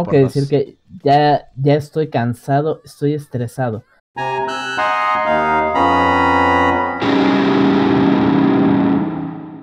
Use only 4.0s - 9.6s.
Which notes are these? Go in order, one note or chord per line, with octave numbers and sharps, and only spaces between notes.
C3 G#5 A#5
E6 F#6 G6
D#5 F#5 G#5 A#5 C6
D#2 D#4 F5
F2 B3 C#4 A#5 B5
E3 G3 C#4 D#4 G4 G#4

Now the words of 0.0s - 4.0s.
que decir que ya, ya estoy cansado, estoy estresado.